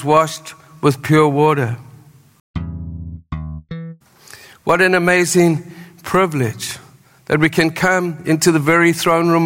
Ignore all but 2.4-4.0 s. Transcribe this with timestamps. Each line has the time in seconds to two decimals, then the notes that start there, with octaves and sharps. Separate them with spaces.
2.55 E2 G2 C#3
3.32 D#2
3.71 E3